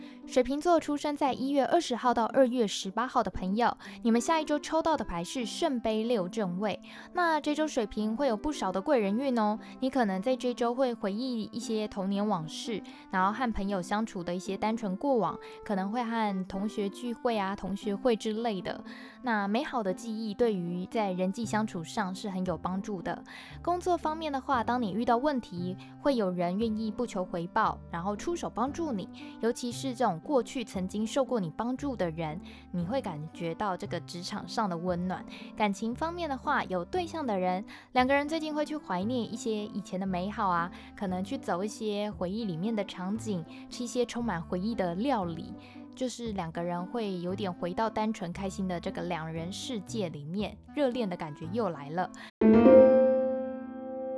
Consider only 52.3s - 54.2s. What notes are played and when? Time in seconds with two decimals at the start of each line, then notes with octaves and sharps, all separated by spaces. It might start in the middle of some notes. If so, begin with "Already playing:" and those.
52.41 A3
52.53 A#3
52.65 C4